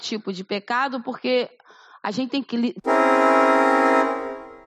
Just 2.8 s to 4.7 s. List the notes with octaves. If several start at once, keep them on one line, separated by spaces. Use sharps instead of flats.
C4 C#4 E4 G#4 A#4